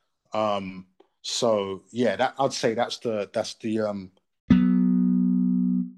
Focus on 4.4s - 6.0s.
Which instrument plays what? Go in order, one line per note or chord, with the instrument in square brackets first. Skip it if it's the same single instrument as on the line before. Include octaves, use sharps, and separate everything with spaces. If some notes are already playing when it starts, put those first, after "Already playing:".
[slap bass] F#3 B3